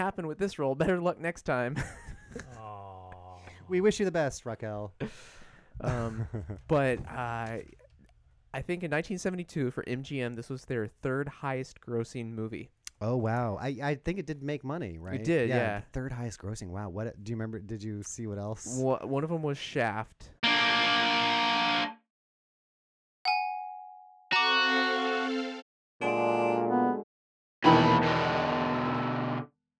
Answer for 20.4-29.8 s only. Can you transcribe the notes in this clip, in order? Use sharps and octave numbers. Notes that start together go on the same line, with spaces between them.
A#3 D4
F#5 G#5
C4 F#4 A4 F5 A#5 D6
A#2 D3 F#3 G#3 D4
B3
E1 A#2 D#3 E3 B5
B2 D3